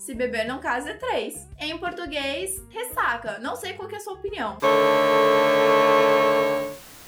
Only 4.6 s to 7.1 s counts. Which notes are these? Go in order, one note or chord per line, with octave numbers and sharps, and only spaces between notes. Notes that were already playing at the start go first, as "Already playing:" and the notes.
D3 D#3 A3 C#5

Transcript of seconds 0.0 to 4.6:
Se beber não case 3. Em português, ressaca. Não sei qual é a sua opinião.